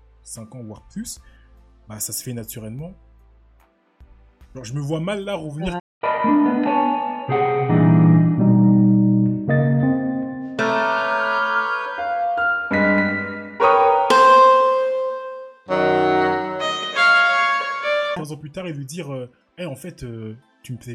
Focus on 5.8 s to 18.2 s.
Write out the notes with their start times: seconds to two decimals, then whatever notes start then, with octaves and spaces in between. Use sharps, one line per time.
6.03 A#4 D5 D#5 A5 B5
6.24 A3 C#4 D4
6.46 B3
6.66 C#5 G#5 A5
7.28 C3 G4 G#4 C5 F#5
7.69 A#2 E3 G3 D4 D#4
8.38 B2 G3 D#4
9.48 C#3 A#3 D#5 A6
9.83 C4
10.59 A3 B4 C#5 A#5 D6 F6 G6
11.98 F5
12.37 F6
12.71 G2 G#3 B6
12.98 B6
13.60 A#4 B4 C#5 G5 C#6 D#6
14.10 C5
15.68 F#2 D#3 F#3
16.60 D#5
16.94 C#5 F5
17.30 C#5
17.83 D5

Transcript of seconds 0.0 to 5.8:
5 ans voire plus, bah ça se fait naturellement. Genre, je me vois mal là revenir Ouais.